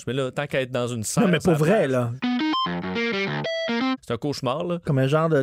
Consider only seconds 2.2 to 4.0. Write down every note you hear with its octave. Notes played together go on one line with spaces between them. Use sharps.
B3
D#4
C6
F2
F#2
A#3
G3
D2
E5
A#3
C4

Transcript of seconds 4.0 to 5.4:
C'est un cauchemar, là. Comme un genre de.